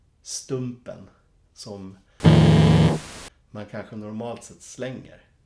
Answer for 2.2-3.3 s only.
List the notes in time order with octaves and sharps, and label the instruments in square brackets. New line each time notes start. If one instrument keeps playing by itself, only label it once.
[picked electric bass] E2 A2 D#3 F3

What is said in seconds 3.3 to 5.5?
man kanske normalt sett slänger